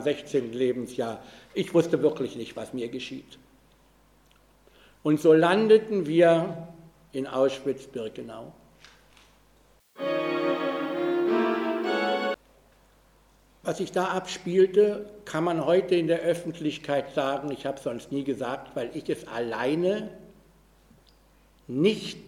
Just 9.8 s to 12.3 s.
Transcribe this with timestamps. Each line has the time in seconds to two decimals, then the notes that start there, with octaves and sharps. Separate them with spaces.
9.98 D#3 F3 C#4 C#5 D#5
10.92 D#3 F4
11.27 A3 A#3 E4 F4 G4
11.82 G#3 B3 C#4 A4 C#5 F#5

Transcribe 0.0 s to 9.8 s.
16. Lebensjahr, ich wusste wirklich nicht, was mir geschieht. Und so landeten wir in Auschwitz-Birkenau.